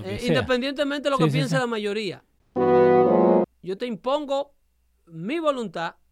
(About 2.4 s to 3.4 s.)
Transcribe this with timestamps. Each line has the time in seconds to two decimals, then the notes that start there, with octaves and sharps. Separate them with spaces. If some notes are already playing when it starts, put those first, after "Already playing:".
2.57 G2 E3 B3 F#4
3.05 F#3 G#3 A#3 F4 C5